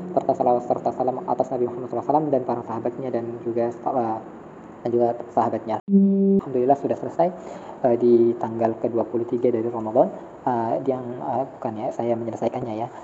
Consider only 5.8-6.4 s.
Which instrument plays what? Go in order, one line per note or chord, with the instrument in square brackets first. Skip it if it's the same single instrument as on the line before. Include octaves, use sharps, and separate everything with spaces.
[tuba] G3